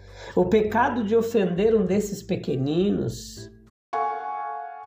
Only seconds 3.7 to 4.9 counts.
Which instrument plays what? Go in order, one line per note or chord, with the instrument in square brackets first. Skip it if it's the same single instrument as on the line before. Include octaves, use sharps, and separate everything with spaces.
[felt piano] A4 F5 F#5 G#5 C#6